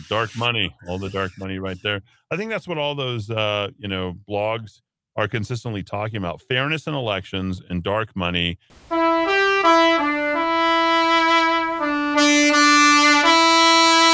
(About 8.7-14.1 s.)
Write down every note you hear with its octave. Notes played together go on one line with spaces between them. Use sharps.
E4
G4
E4
D4
E4
D4
D4
D4
E4